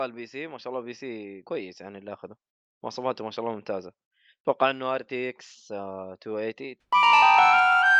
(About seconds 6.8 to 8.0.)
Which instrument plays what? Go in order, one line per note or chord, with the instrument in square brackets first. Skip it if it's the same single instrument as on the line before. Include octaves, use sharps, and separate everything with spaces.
[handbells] B5 [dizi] D6
[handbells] A#5
A5
[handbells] G5 [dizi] D#6
[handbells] F#5 [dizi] E6
[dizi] F6
G6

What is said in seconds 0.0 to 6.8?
ال PC. ما شاء الله ال PC كويس يعني اللي أخذه. مواصفاته ما شاء الله ممتازة. أتوقع إنه RTX 280